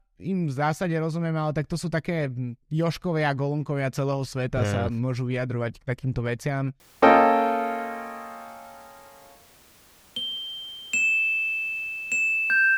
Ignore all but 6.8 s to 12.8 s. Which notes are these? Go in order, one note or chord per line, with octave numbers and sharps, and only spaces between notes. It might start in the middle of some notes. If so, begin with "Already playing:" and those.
A#3 C#4 F4 A4 D#5 G5
G7
E7
E7
G6